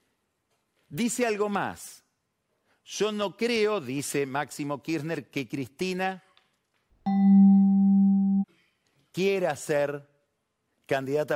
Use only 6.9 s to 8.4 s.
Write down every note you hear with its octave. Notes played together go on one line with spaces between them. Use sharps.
G3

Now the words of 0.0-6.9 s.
Dice algo más yo no creo, dice Máximo Kirchner, que Cristina